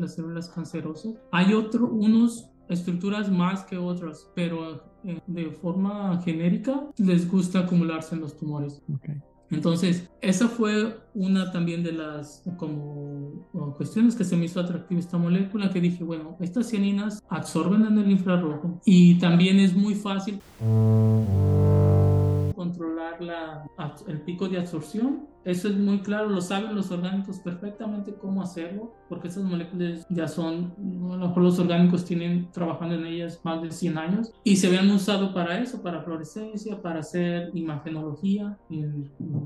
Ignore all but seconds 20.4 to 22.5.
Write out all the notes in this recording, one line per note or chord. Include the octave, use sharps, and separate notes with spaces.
A2
G2 D3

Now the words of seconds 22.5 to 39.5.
controlar la, el pico de absorción. Eso es muy claro, lo saben los orgánicos perfectamente cómo hacerlo, porque esas moléculas ya son, a lo mejor los orgánicos tienen trabajando en ellas más de 100 años y se habían usado para eso, para fluorescencia, para hacer imagenología en,